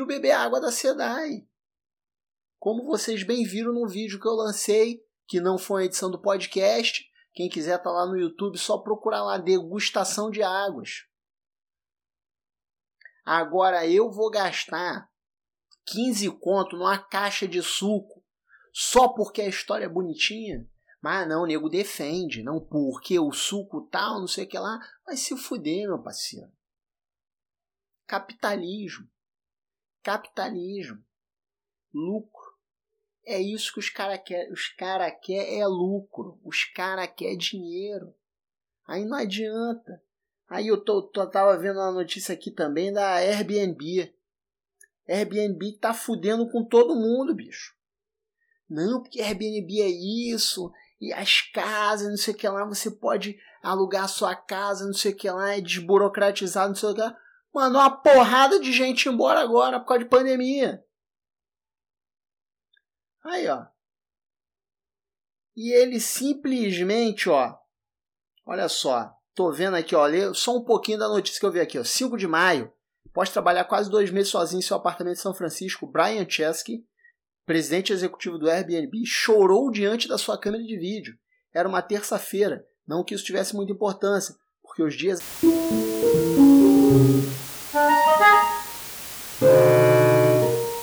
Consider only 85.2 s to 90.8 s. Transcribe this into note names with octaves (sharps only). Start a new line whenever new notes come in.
E4
A3
A#4
E3
C#4
G4
G#4
C3
D4
A#5
D#5
G#4
A#5
B2 D3 D#3 C5
A#4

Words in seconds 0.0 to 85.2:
beber água da Sedai. Como vocês bem viram no vídeo que eu lancei, que não foi a edição do podcast. Quem quiser tá lá no YouTube, só procurar lá degustação de águas. Agora eu vou gastar 15 conto numa caixa de suco só porque a história é bonitinha? Mas não, o nego defende, não porque o suco tal, não sei o que lá. Vai se fuder, meu parceiro. Capitalismo. Capitalismo. Lucro. É isso que os caras querem. Os caras querem é lucro. Os caras querem dinheiro. Aí não adianta. Aí eu tô, tô, tava vendo uma notícia aqui também da Airbnb. Airbnb tá fudendo com todo mundo, bicho. Não, porque Airbnb é isso, e as casas, não sei o que lá, você pode alugar a sua casa, não sei o que lá, é desburocratizado, não sei o que lá. Mano, uma porrada de gente embora agora por causa de pandemia. Aí, ó. E ele simplesmente, ó. Olha só. Tô vendo aqui, ó, só um pouquinho da notícia que eu vi aqui, ó. 5 de maio, pode trabalhar quase dois meses sozinho em seu apartamento em São Francisco, Brian Chesky, presidente executivo do Airbnb, chorou diante da sua câmera de vídeo. Era uma terça-feira, não que isso tivesse muita importância, porque os dias